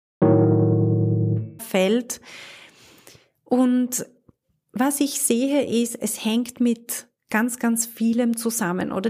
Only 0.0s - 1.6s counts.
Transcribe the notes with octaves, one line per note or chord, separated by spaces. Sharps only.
A2 D#3 F#3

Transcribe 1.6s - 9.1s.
fällt. Und was ich sehe ist, es hängt mit ganz, ganz vielem zusammen oder